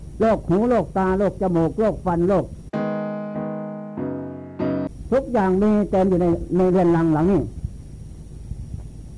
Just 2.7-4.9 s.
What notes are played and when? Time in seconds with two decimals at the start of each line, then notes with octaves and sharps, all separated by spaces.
2.73 D#3 G#3 B3
3.34 D#3 G#3 B3
3.97 F#2 C#3 F#3 B3 D#4
4.59 F#2 C#3 F#3 B3 D#4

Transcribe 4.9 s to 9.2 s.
ทุกอย่างมีเต็มอยู่ในในเรือนรังหลังนี้